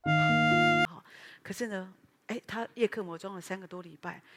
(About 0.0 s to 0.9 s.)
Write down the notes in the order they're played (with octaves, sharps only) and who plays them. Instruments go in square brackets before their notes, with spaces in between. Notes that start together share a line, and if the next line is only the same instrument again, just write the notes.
[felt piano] D#3 [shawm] F5
[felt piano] A#3
F4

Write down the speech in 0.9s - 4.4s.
哈，可是呢。哎，他叶克膜装了三个多礼拜，